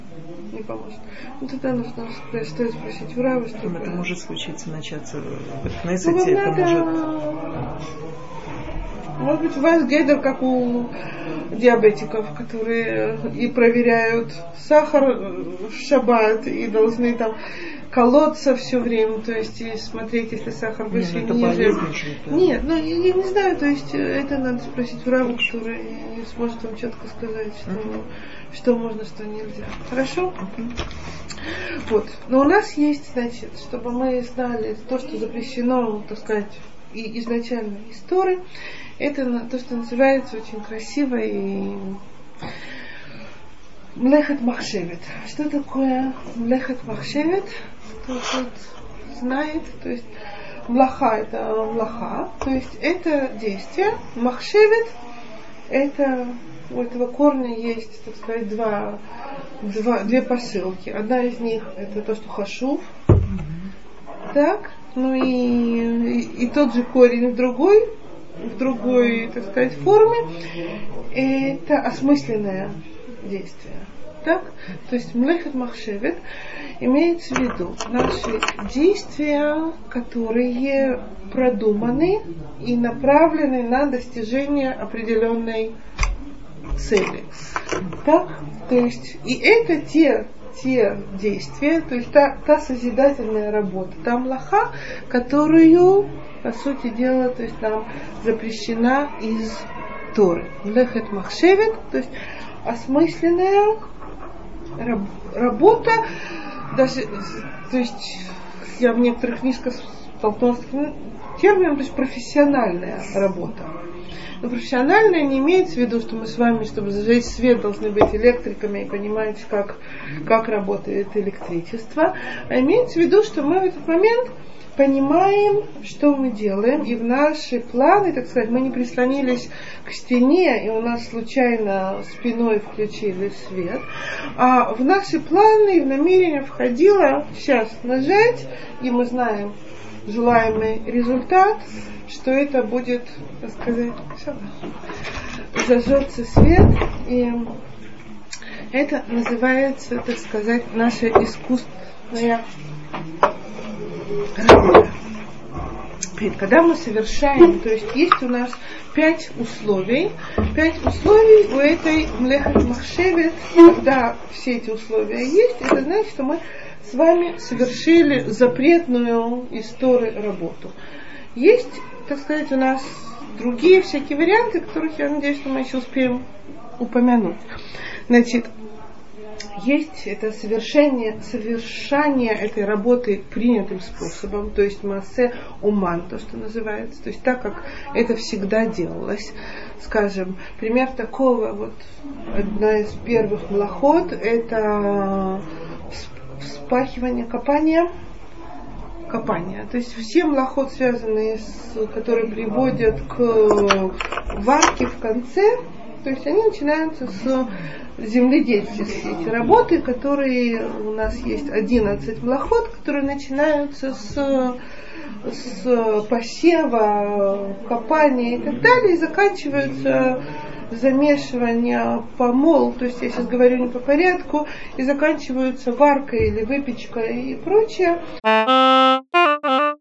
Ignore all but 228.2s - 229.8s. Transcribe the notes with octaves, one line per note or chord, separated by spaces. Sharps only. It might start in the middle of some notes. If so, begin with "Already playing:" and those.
A3
C4
F4
D4
D4
C4
D4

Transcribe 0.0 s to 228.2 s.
Не поможет. Ну, тогда нужно стоит спросить у Равы, что Это может случиться, начаться в Ну, Кнессете, это может... Может быть, у вас гейдер, как у диабетиков, которые и проверяют сахар в шаббат и должны там колоться все время, то есть и смотреть, если сахар Не, выше это ниже. Нет, ну я, я не знаю, то есть это надо спросить у Равы, который сможет вам четко сказать, что, что можно, что нельзя. Хорошо? Вот. Но у нас есть, значит, чтобы мы знали то, что запрещено, так сказать, и изначально истории, это то, что называется очень красиво и Млехет Махшевет. Что такое Млехет Махшевет? Кто тут знает? То есть млаха это млаха, то есть это действие. Махшевет это у этого корня есть, так сказать, два, два, две посылки. Одна из них это то, что хашув, так, ну и, и, и тот же корень в другой, в другой, так сказать, форме, это осмысленное действие. Так? То есть млехет махшевет имеется в виду наши действия, которые продуманы и направлены на достижение определенной цели. Так? То есть и это те те действия, то есть та, та созидательная работа, та млаха, которую, по сути дела, то есть нам запрещена из Торы. Лехет махшевет, то есть осмысленная раб, работа, даже, то есть я в некоторых книжках столкнулась с термином, то есть профессиональная работа. Но профессиональное не имеется в виду, что мы с вами, чтобы зажечь свет, должны быть электриками и понимать, как, как работает электричество. А имеется в виду, что мы в этот момент понимаем, что мы делаем, и в наши планы, так сказать, мы не прислонились к стене, и у нас случайно спиной включили свет, а в наши планы и в намерение входило сейчас нажать, и мы знаем желаемый результат, что это будет, так сказать, зажжется свет, и это называется, так сказать, наша искусственная Когда мы совершаем, то есть есть у нас пять условий, пять условий у этой млехат махшевет, когда все эти условия есть, это значит, что мы с вами совершили запретную историю работу. Есть так сказать, у нас другие всякие варианты, которых я надеюсь, что мы еще успеем упомянуть. Значит, есть это совершение, совершение этой работы принятым способом, то есть массе уман, то, что называется, то есть так, как это всегда делалось. Скажем, пример такого, вот одна из первых млоход, это вспахивание, копание– копания. То есть все млоход, связанные с, которые приводят к варке в конце, то есть они начинаются с земледельческие эти работы, которые у нас есть 11 млоход, которые начинаются с с посева, копания и так далее, и заканчиваются замешивания помол, то есть я сейчас говорю не по порядку, и заканчиваются варкой или выпечкой и прочее,